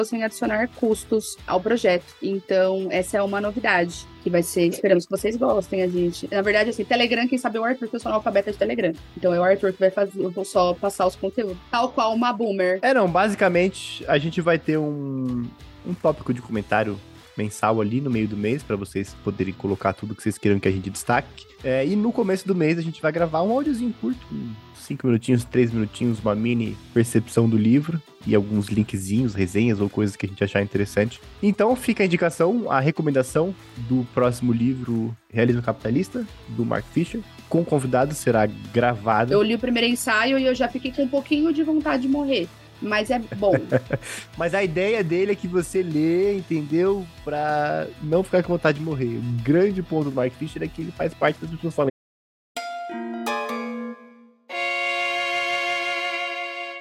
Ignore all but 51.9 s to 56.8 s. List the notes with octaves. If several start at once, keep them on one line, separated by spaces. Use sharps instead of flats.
F5
A#3 E4 F4
F5
A4 D5 G#5 C6 D#6 G#6
A#3 B4 D6 C#7
F4 C#5